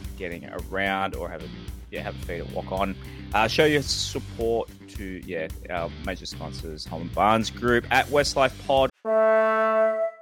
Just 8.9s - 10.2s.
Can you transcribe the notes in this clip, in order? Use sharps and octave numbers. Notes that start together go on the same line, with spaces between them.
A3 E5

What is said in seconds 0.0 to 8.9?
getting around or have a yeah have a feed at Wok On. Uh, show your support to yeah our major sponsors, Holman Barnes Group at Westlife Pod